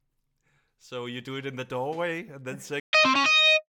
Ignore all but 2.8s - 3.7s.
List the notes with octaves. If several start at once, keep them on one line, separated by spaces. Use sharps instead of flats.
D#5
C4
C#4
D#5